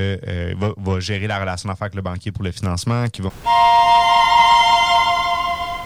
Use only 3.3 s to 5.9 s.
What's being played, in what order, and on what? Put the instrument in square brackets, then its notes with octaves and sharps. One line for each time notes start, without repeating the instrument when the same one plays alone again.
[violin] F5 C6 [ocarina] A#5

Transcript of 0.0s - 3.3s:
euh, va, va gérer la relation d'affaires avec le banquier pour le financement, qui va